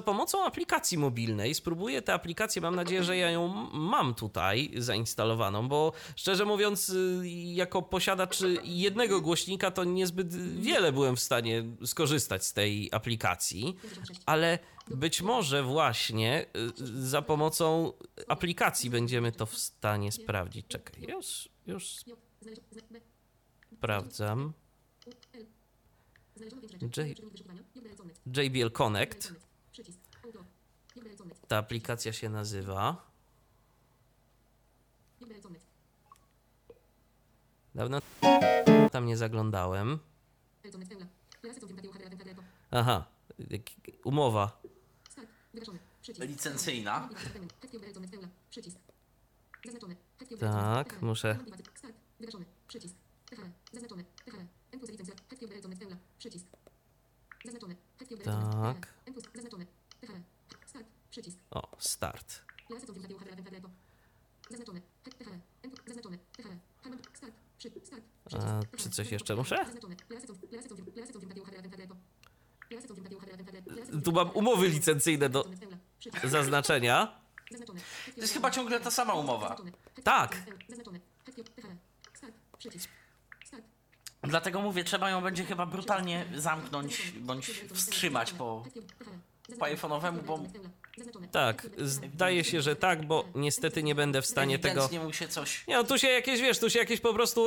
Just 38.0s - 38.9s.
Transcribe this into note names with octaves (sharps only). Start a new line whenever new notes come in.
B3 C#4 C#5 F#5 G#5 A#5
A#4 C5 D#5 E5 F#5
D3 D#3 F3 A3 G#4